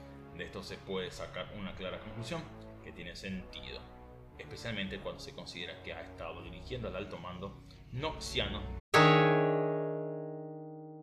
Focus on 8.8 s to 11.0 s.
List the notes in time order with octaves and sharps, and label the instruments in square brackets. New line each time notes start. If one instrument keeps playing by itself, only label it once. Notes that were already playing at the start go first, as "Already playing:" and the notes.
[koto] D#3 D4 G#4 C#5 E5